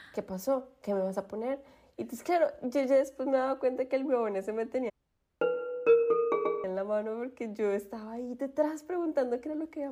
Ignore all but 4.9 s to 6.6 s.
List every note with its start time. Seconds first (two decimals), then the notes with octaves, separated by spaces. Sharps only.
5.41 B4
5.87 A#4
6.10 A4
6.32 G#4
6.45 G#4